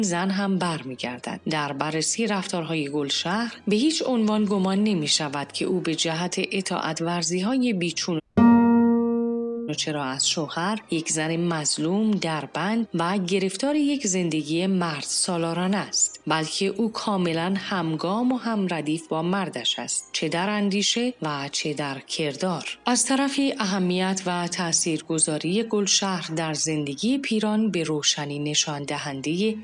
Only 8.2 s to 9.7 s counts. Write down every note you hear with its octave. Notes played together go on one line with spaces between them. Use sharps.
A#3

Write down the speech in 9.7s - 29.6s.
و چرا از شوهر یک زن مظلوم دربند و گرفتار یک زندگی مرد سالاران است بلکه او کاملا همگام و هم ردیف با مردش است چه در اندیشه و چه در کردار. از طرفی اهمیت و تاثیرگذاری گلشهر در زندگی پیران به روشنی نشان دهنده